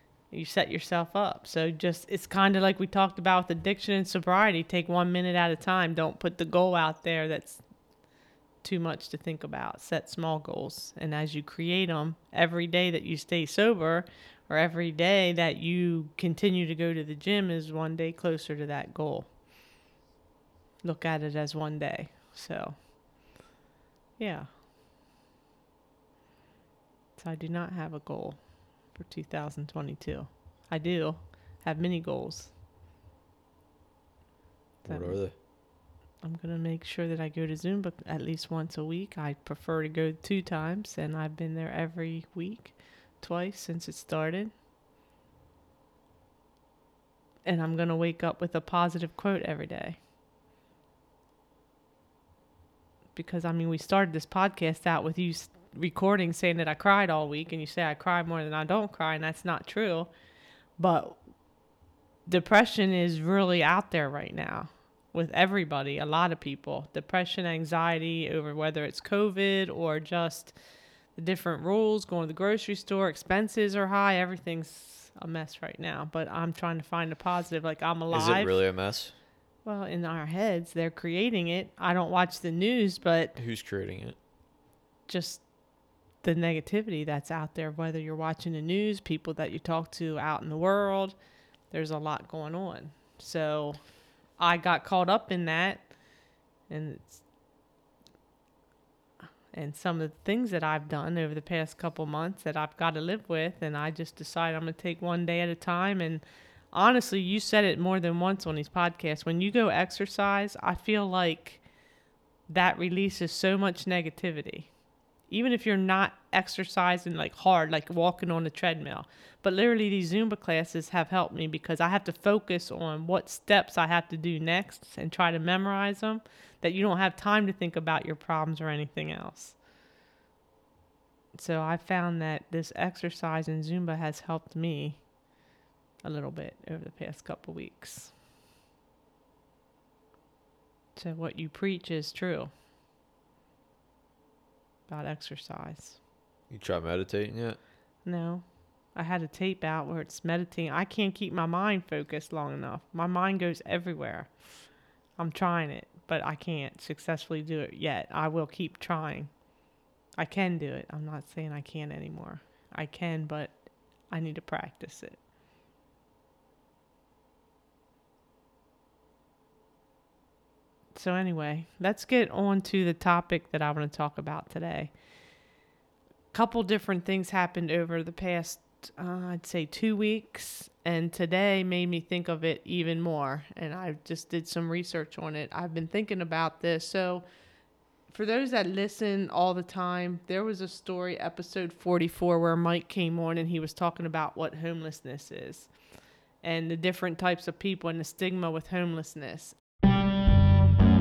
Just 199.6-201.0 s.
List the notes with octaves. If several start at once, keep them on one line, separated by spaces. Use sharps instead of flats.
B2 G3
F#2 D3
F#2 A3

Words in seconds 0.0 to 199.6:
You set yourself up. So just it's kind of like we talked about with addiction and sobriety. Take one minute at a time. Don't put the goal out there that's too much to think about. Set small goals, and as you create them, every day that you stay sober, or every day that you continue to go to the gym, is one day closer to that goal. Look at it as one day. So, yeah. So I do not have a goal for 2022. I do have many goals. What are they? I'm gonna make sure that I go to Zumba at least once a week. I prefer to go two times, and I've been there every week, twice since it started. And I'm gonna wake up with a positive quote every day. Because I mean, we started this podcast out with you recording saying that I cried all week, and you say I cry more than I don't cry, and that's not true. But depression is really out there right now with everybody, a lot of people. Depression, anxiety over whether it's COVID or just the different rules, going to the grocery store, expenses are high, everything's a mess right now. But I'm trying to find a positive. Like I'm alive. Is it really a mess? Well, in our heads, they're creating it. I don't watch the news, but Who's creating it? just the negativity that's out there, whether you're watching the news, people that you talk to out in the world, there's a lot going on. So I got caught up in that. And and some of the things that I've done over the past couple months that I've got to live with. And I just decide I'm going to take one day at a time. And honestly, you said it more than once on these podcasts. When you go exercise, I feel like that releases so much negativity even if you're not exercising like hard, like walking on the treadmill. But literally, these Zumba classes have helped me because I have to focus on what steps I have to do next and try to memorize them, that you don't have time to think about your problems or anything else. So I found that this exercise in Zumba has helped me a little bit over the past couple weeks. So what you preach is true about exercise. You try meditating yet? No. I had a tape out where it's meditating. I can't keep my mind focused long enough. My mind goes everywhere. I'm trying it, but I can't successfully do it yet. I will keep trying. I can do it. I'm not saying I can't anymore. I can, but I need to practice it. So, anyway, let's get on to the topic that I want to talk about today. A couple different things happened over the past, uh, I'd say, two weeks, and today made me think of it even more. And I just did some research on it. I've been thinking about this. So, for those that listen all the time, there was a story, episode 44, where Mike came on and he was talking about what homelessness is and the different types of people and the stigma with homelessness.